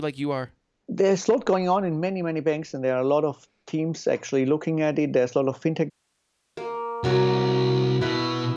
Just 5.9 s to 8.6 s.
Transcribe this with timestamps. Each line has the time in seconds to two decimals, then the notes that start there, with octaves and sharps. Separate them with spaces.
6.57 A#3
7.04 C2 F#3 A#3 F#4
8.01 B2 E4 B4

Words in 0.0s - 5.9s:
like you are? there's a lot going on in many many banks and there are a lot of teams actually looking at it there's a lot of fintech